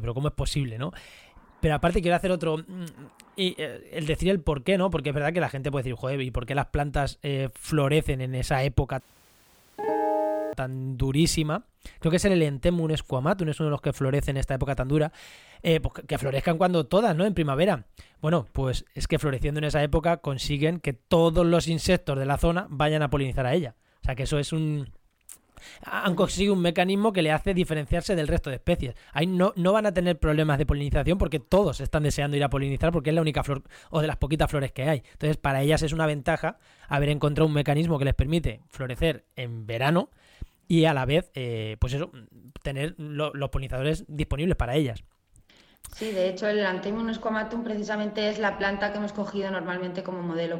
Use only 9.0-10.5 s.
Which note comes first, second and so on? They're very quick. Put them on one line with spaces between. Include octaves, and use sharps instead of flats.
G#4 A4 D#4